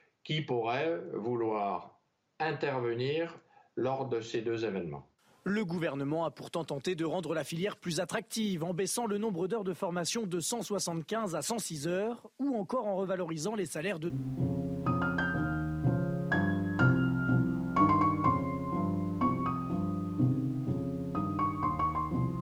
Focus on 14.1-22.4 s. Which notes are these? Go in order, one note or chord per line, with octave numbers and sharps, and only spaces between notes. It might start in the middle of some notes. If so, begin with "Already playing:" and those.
Already playing: C#2 C3
F2 C#3 F3
F2 C#3 F3 D#6
F6
G6
D#2 D#3
C#2 C#3 F3
G2 F3 G#6
C2 C3 F3 F6
C2 C3 F3
G2 D#3 C#6
C6
C#6
F2 C#3 F3 C6
G2 F3
C2 C3 F3 C#6
D#6
G2 F3
C#2 C3 D#3
F2 C#3 F3
G2 D#3 D#6
C#6
D#2 D#3 C6
C#6
C6
C2 C3 F3